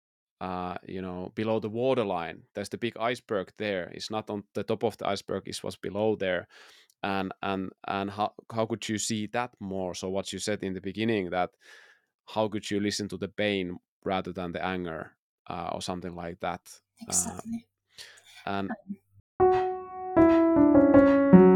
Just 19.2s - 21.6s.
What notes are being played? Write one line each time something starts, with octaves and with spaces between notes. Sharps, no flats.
F#4
E4
D4
C#4
C#4
F#3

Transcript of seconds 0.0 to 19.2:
uh, you know below the waterline? There's the big iceberg there. It's not on the top of the iceberg it's what's below there. And and and how, how could you see that more? So what you said in the beginning that how could you listen to the pain rather than the anger uh, or something like that. Exactly. Uh, and um,